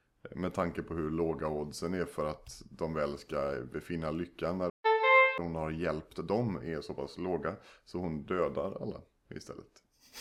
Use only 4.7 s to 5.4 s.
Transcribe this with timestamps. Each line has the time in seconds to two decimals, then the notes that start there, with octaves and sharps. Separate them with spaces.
4.85 A4
5.03 C5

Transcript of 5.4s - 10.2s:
hon har hjälpt dem är så pass låga. Så hon dödar alla istället.